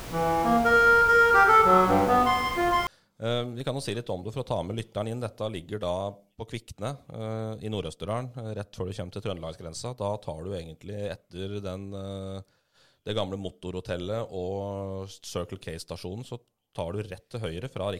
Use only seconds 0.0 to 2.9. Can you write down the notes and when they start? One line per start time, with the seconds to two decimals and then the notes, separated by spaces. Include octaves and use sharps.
0.12 E3
0.43 A#3
0.65 A#4
1.08 A#4
1.34 G4
1.48 A4
1.65 F#3
1.87 G2
2.08 B3
2.26 C6
2.56 F4
2.72 C6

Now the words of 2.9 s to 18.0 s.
Uh, vi kan jo si litt om det for å ta med lytteren inn. Dette ligger da på Kvikne i Nord-Østerdalen, rett før du kommer til trøndelagsgrensa. Da tar du egentlig etter den, det gamle motorhotellet og Circle K-stasjonen, så tar du rett til høyre fra rv.